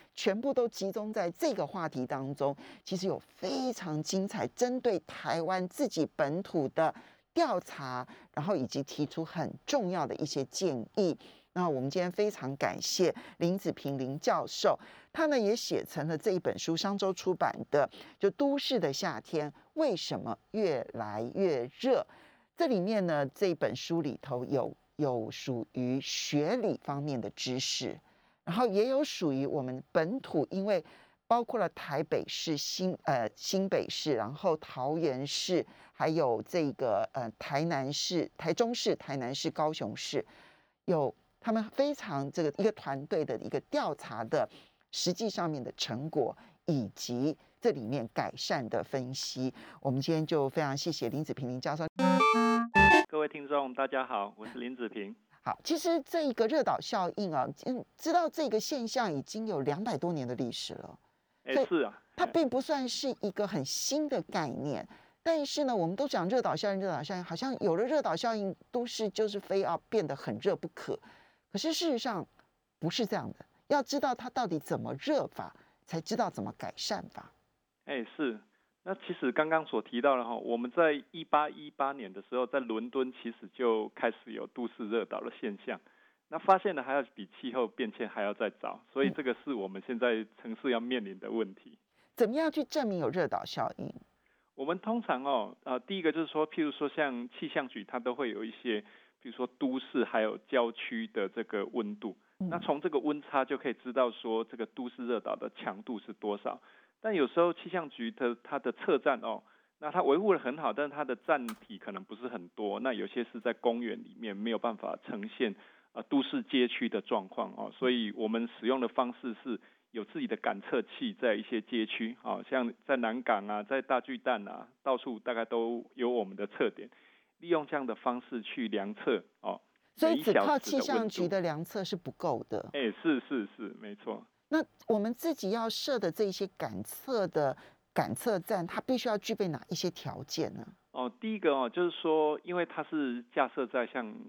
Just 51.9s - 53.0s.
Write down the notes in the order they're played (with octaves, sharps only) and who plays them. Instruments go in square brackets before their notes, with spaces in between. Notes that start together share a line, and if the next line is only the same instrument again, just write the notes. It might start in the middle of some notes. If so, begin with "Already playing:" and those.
[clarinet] F#3 [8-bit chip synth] C4
[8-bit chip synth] A4 [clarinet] D6
[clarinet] A#3
[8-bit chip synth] D2 G3 [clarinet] A5
[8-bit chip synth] D#4 F4 F#4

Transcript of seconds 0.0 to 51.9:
全部都集中在这个话题当中。其实有非常精彩针对台湾自己本土的调查，然后以及提出很重要的一些建议。那我们今天非常感谢林子平林教授，他呢也写成了这一本书，商周出版的，就《都市的夏天为什么越来越热》。这里面呢，这本书里头有有属于学理方面的知识，然后也有属于我们本土，因为包括了台北市、新呃新北市，然后桃园市，还有这个呃台南市、台中市、台南市、高雄市有。他们非常这个一个团队的一个调查的实际上面的成果，以及这里面改善的分析，我们今天就非常谢谢林子平林教授。